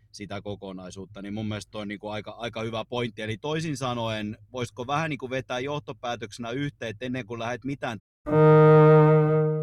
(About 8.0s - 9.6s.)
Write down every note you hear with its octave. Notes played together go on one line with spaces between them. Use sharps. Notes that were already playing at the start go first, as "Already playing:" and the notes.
D#3